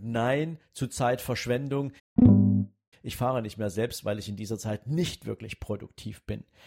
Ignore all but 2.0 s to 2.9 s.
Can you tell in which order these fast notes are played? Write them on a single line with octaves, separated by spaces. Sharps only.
A#3 B3 G#2 G3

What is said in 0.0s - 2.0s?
nein zu Zeitverschwendung.